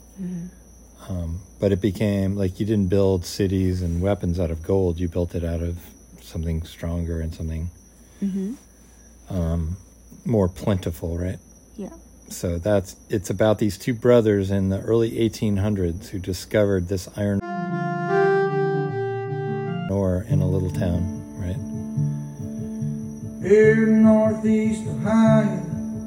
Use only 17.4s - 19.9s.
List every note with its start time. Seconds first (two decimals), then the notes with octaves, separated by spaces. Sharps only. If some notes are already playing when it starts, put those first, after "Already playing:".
Already playing: G3 F4
17.55 F3
17.62 E3
17.69 D3 F4
18.09 E3 G4
18.48 D3 G4
18.61 E3
18.74 D3
18.88 A#2 G4
19.08 C3
19.27 D3 G4
19.47 A3
19.66 F3 F5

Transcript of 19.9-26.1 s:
ore in a little town, right? Here in northeast Ohio,